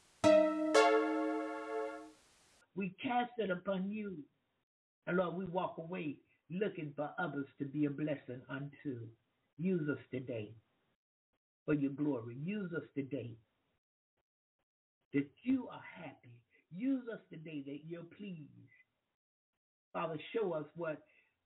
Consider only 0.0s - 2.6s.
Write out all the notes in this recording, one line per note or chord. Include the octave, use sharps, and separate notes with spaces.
D#4 E5
A4 C#5 F5